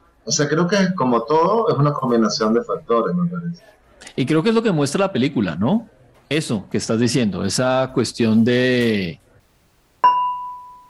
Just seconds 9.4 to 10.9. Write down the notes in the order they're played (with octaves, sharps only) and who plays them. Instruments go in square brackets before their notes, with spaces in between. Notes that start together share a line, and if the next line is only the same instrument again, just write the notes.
[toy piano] B5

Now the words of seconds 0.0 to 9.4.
o sea, creo que como todo es una combinación de factores, me parece. Y creo que es lo que muestra la película, ¿no? Eso que estás diciendo, esa cuestión de